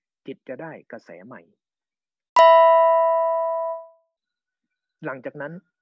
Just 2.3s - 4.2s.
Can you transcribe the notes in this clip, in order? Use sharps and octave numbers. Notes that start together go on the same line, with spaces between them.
E5 B5